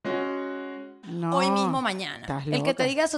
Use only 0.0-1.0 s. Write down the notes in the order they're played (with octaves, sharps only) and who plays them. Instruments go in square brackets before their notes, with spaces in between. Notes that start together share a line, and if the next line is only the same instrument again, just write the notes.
[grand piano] G#3 C#4 F#4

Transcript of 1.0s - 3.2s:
No, hoy mismo, mañana. estás El que te loca. diga eso